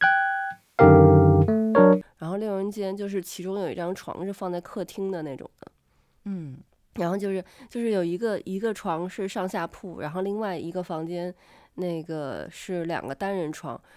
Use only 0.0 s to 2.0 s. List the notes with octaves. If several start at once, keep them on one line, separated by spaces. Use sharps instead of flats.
G5 F#6 G#6
F#2 D3 D#3 G4 A#4 F5
A3
F#3 D4 A#4 C#5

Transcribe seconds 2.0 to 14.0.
然后六人间就是其中有一张床是放在客厅的那种的，嗯，然后就是就是有一个一个床是上下铺，然后另外一个房间那个是两个单人床，